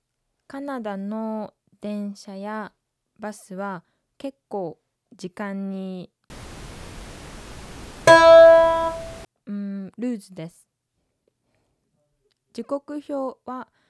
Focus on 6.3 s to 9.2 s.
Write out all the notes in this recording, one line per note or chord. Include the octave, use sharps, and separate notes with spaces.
E4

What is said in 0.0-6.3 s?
カナダの電車やバスは結構時間に